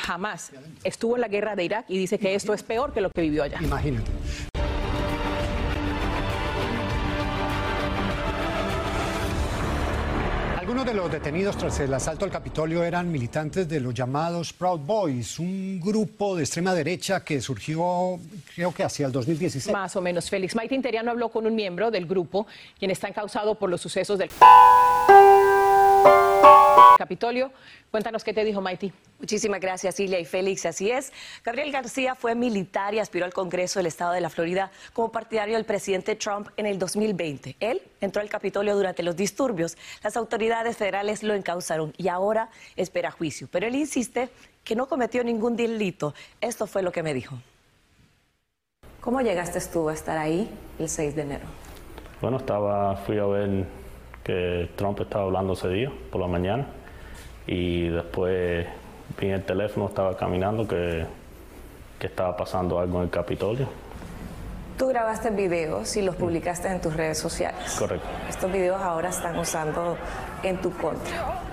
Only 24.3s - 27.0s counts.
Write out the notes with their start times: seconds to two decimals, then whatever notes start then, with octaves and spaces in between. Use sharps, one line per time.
24.41 B4 G#5 A5
25.09 G4
26.05 D5 F5 C6
26.43 D5 G#5 A5 C#6
26.77 B4 C#6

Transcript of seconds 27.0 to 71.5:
Capitolio. Cuéntanos qué te dijo Maite. Muchísimas gracias, Ilia y Félix. Así es. Gabriel García fue militar y aspiró al Congreso del Estado de la Florida como partidario del presidente Trump en el 2020. Él entró al Capitolio durante los disturbios. Las autoridades federales lo encausaron y ahora espera juicio. Pero él insiste que no cometió ningún delito. Esto fue lo que me dijo. ¿Cómo llegaste tú a estar ahí el 6 de enero? Bueno, estaba, fui a ver que Trump estaba hablando ese día por la mañana y después vi el teléfono, estaba caminando que, que estaba pasando algo en el Capitolio Tú grabaste videos y los publicaste en tus redes sociales. Correcto. Estos videos ahora están usando en tu contra.